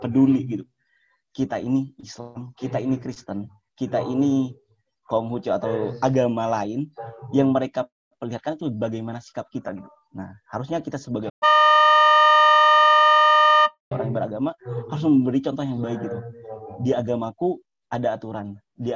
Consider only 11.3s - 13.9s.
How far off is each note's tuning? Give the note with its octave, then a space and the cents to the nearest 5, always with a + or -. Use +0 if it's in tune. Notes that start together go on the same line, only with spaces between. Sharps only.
D#5 -40 A#5 +0 D6 +0